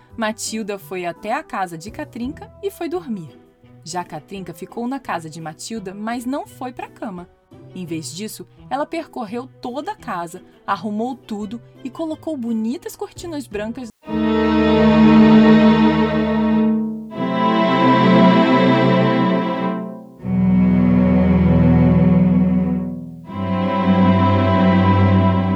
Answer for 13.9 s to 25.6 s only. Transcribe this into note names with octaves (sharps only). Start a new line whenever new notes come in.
D#2 D#3 A3 D#4
C3 F#3 A3 C4 E4
E2 B2 F#3
G2 F#3 C4 E4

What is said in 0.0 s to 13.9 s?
Matilda foi até a casa de Catrinca e foi dormir. Já Catrinca ficou na casa de Matilda, mas não foi para a cama. Em vez disso, ela percorreu toda a casa, arrumou tudo e colocou bonitas cortinas brancas